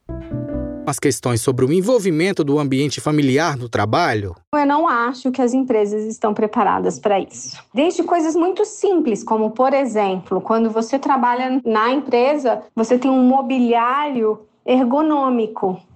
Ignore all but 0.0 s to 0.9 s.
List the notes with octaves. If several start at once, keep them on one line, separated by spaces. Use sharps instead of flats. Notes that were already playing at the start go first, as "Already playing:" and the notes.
B1 E4
B2 A3 D4
D4
B1 B3